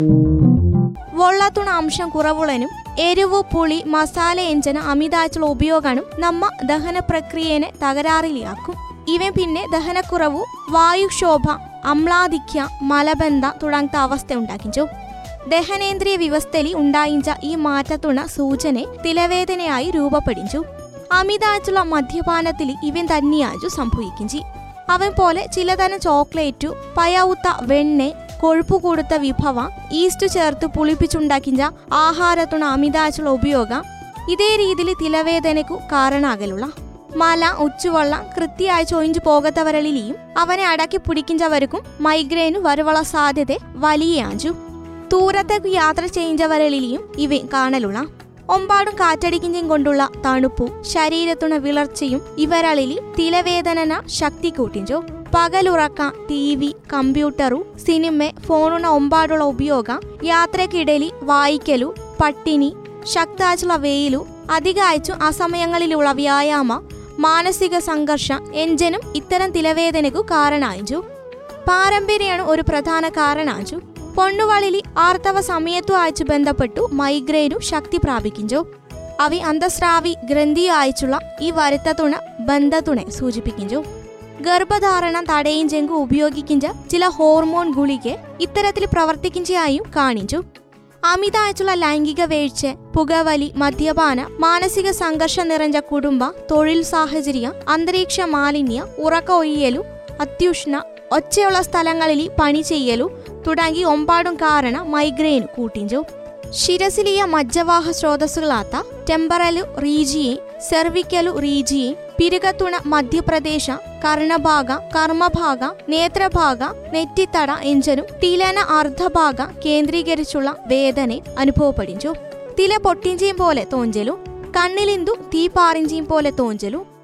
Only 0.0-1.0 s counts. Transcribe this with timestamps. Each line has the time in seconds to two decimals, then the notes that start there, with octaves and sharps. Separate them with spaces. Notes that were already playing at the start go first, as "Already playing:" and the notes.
Already playing: D#3
0.09 C3 G3
0.25 D2
0.41 C3 F3 B3
0.57 F2 F3
0.72 C3 G3